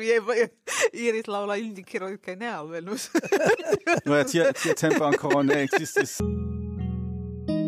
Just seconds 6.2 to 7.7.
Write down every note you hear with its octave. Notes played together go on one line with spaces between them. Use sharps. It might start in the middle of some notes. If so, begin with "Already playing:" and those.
Already playing: E2 B2 F#3 G#3 G#4
E2 B2 F#3
E3 G#3 D#4 D#5